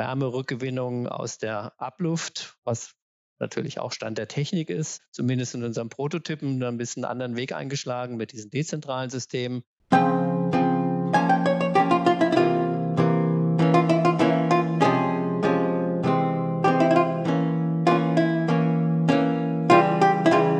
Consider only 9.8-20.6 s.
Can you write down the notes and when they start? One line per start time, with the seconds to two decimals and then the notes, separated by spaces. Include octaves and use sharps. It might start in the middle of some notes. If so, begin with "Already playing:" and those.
9.92 C#3 F3 C4 G5
10.53 C#3 F3 C4
11.14 F3 A#3 C#4 G#5
11.29 G5
11.46 C#5
11.61 C#5
11.75 F3 A#3 C#4 G4
11.91 F4
12.06 F4
12.21 E4
12.32 E4
12.36 C3 E3 A#3 F4
12.97 C3 E3 A#3
13.59 E3 A#3 C#4
13.74 F4
13.89 E4
14.05 F4
14.19 E3 A#3 C#4 E4
14.51 F4
14.81 C3 F3 G#3 C#4 G#4
15.43 C3 F3 G#3 C#4
16.03 C3 E3 G#3 C4
16.64 C3 E3 G#3 C4 G4
16.80 E4
16.91 E4
16.96 F4
17.25 E3 A#3 C#4
17.87 E3 A#3 C#4 F4
18.17 E4
18.48 E3 A#3 C#4
19.09 E3 A#3 C#4
19.70 C#3 E3 G3 F4
20.01 G4
20.26 E4
20.31 C#3 E3 G3 F4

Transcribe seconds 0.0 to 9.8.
Wärmerückgewinnung aus der Abluft, was natürlich auch Stand der Technik ist, zumindest in unserem Prototypen ein bisschen anderen Weg eingeschlagen mit diesen dezentralen Systemen,